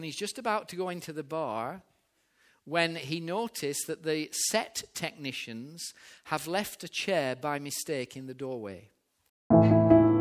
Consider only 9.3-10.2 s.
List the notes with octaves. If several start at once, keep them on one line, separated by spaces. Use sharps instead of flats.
A2 E3
E4
E4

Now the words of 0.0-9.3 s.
He's just about to go into the bar when he noticed that the set technicians have left a chair by mistake in the doorway.